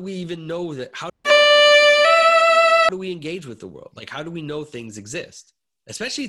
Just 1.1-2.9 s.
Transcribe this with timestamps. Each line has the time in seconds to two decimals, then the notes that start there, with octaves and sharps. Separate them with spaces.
1.26 D5
2.05 E5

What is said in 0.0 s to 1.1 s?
we even know that how